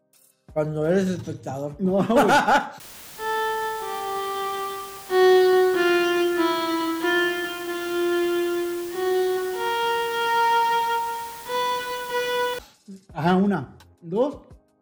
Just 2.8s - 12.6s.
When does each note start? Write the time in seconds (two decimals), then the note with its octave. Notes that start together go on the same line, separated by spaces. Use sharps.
3.20 A4
3.83 G4
5.11 F#4
5.75 F4
6.38 E4
7.02 F4
7.66 F4
8.93 F#4
9.57 A#4
11.48 B4
12.11 B4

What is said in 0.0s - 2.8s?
Cuando eres espectador. No, güey.